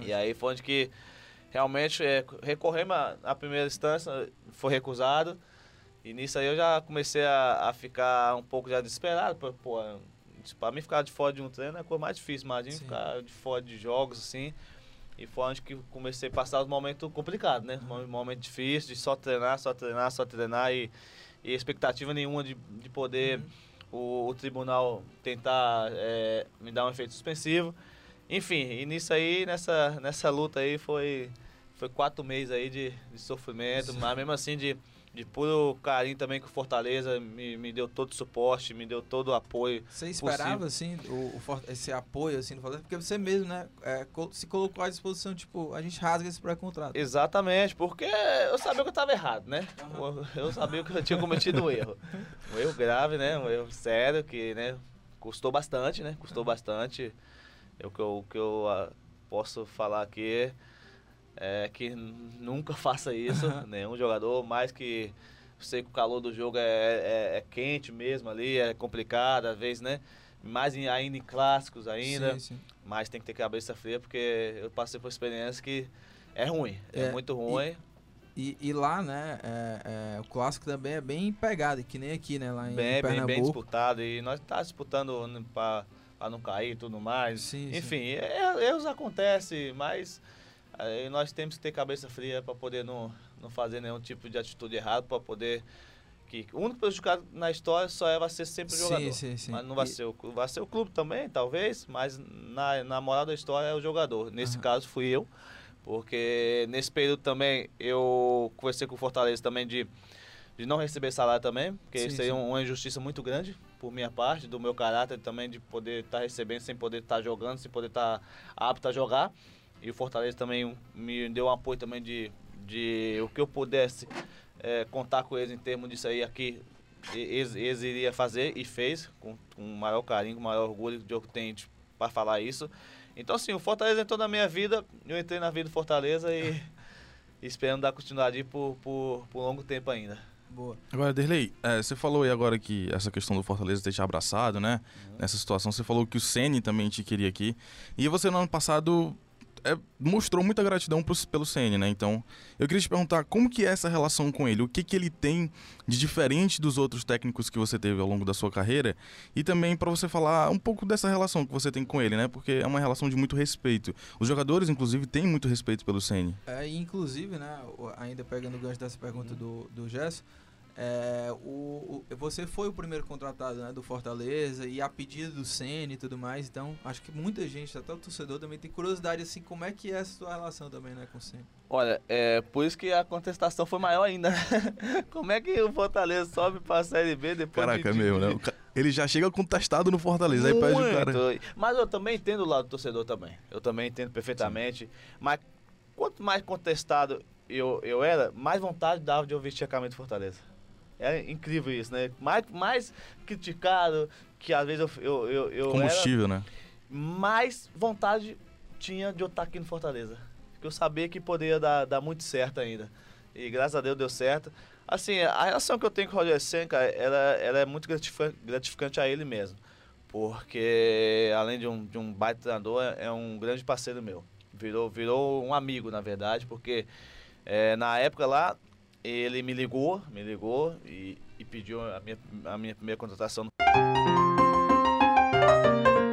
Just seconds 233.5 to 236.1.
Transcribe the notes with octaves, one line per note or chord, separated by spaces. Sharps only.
F5
G5
C3 G#5
A#5
F3 A#5
C6
C4 C6
C6
C4 C6
A#5
C4 G#5
G5
C3 F5
D5
D#5
A#3 D5
C5
A#3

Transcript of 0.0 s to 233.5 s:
E aí foi onde que realmente é, recorremos à primeira instância, foi recusado. E nisso aí eu já comecei a, a ficar um pouco já desesperado. Pô, pô, pra mim ficar de fora de um treino é a coisa mais difícil, imagina Sim. ficar de fora de jogos assim. E foi onde que comecei a passar os momentos complicados, né? Um momento difícil de só treinar, só treinar, só treinar e, e expectativa nenhuma de, de poder o, o tribunal tentar é, me dar um efeito suspensivo. Enfim, e nisso aí, nessa, nessa luta aí, foi, foi quatro meses aí de, de sofrimento, Sim. mas mesmo assim de, de puro carinho também com o Fortaleza, me, me deu todo o suporte, me deu todo o apoio. Você esperava, assim, o, o esse apoio, assim, do Fortaleza? Porque você mesmo, né, é, se colocou à disposição, tipo, a gente rasga esse pré-contrato. Exatamente, porque eu sabia que eu estava errado, né? Eu, eu sabia que eu tinha cometido um erro. Um erro grave, né? Um erro sério que, né, custou bastante, né? Custou bastante. O que eu, que eu ah, posso falar aqui é que n- nunca faça isso, nenhum jogador, mais que sei que o calor do jogo é, é, é quente mesmo ali, é complicado, às vezes, né? Mais em- ainda em clássicos ainda. Sim, sim. Mas tem que ter cabeça fria porque eu passei por experiência que é ruim, é, É, muito ruim, E, e lá, né, é, é, o clássico também é bem pegado, que nem aqui, né, lá em bem, bem, Pernambuco. bem disputado e nós tá disputando para não cair e tudo mais. Sim, sim. Enfim, é- erros acontecem, mas aí nós temos que ter cabeça fria para poder não, não fazer nenhum tipo de atitude errada, para poder que o único prejudicado na história só é vai ser sempre o Sim, jogador. sim, sim. Mas não vai E- ser o clube, vai ser o clube também, talvez, mas na, na moral da história é o jogador. Nesse Aham. caso fui eu, porque nesse período também eu conversei com o Fortaleza também de, de não receber salário também, porque Sim, isso aí é uma injustiça muito grande por minha parte, do meu caráter também de poder estar recebendo sem poder estar jogando, sem poder estar apto a jogar. E o Fortaleza também me deu um apoio também de, de o que eu pudesse é, contar com eles em termos disso aí aqui. e- Eles, eles iriam fazer e fez com, com o maior carinho, com o maior orgulho que eu tenho para falar isso. Então, assim, o Fortaleza entrou na minha vida, eu entrei na vida do Fortaleza e esperando dar continuidade por, por, por longo tempo ainda. Boa. Agora, Derlei, é, você falou aí agora que essa questão do Fortaleza ter te abraçado, né? Nessa situação, você falou que o Ceni também te queria aqui. E você no ano passado é, mostrou muita gratidão pros- pelo Ceni, né? Então, eu queria te perguntar como que é essa relação com ele? O que que ele tem de diferente dos outros técnicos que você teve ao longo da sua carreira? E também para você falar um pouco dessa relação que você tem com ele, né? Porque é uma relação de muito respeito. Os jogadores, inclusive, têm muito respeito pelo Ceni. É, inclusive, né, ainda pegando o gancho dessa pergunta do, do Gerson, é, o, o- você foi o primeiro contratado né, do Fortaleza e a pedido do Senna e tudo mais, então acho que muita gente, até o torcedor também tem curiosidade assim, como é que é essa sua relação também né, com o Senna? Olha, é por isso que a contestação foi maior ainda. Como é que o Fortaleza sobe pra Série B depois Caraca, é de, mesmo, né? O ca- Ele já chega contestado no Fortaleza, aí pede o cara. Muito. Mas eu também entendo o lado do torcedor também. Eu também entendo perfeitamente. Mas quanto mais contestado eu, eu era, mais vontade dava de eu vestir a camisa do Fortaleza. É incrível isso, né? Mais, mais criticado, que às vezes eu, eu, eu, eu era, Combustível, né? mais vontade tinha de eu estar aqui no Fortaleza. Porque eu sabia que poderia dar, dar muito certo ainda. E graças a Deus deu certo. Assim, a relação que eu tenho com o Roger Senna, ela, ela é muito gratificante, a ele mesmo. Porque, além de um, de um baita treinador, é é um grande parceiro meu. Virou, virou um amigo, na verdade, porque é, na época lá, ele me ligou, me ligou e, e pediu a minha, a minha primeira contratação no